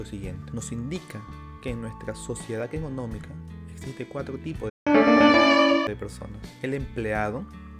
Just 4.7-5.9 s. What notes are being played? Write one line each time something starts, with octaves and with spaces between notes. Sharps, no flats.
D4
A3 C#4 D5
A#3 D4
C#4
A#3 D4
C#4 E4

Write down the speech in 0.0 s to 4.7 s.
siguiente. Nos indica que en nuestra sociedad económica existe cuatro tipos